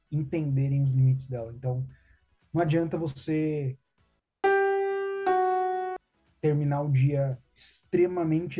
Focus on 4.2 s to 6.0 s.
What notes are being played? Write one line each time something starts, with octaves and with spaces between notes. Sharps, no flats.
G4
F#4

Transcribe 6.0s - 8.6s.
terminar o dia extremamente